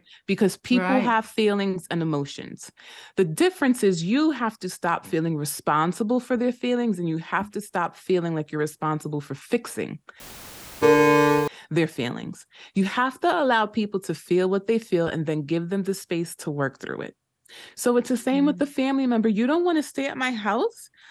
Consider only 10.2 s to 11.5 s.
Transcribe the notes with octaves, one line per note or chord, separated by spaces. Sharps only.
D3 A#4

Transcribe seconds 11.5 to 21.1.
their feelings. You have to allow people to feel what they feel and then give them the space to work through it. So it's the same mm-hmm. with the family member. You don't want to stay at my house